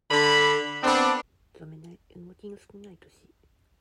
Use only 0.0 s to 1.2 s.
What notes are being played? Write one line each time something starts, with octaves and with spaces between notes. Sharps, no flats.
D3 B5
B3 C4 D4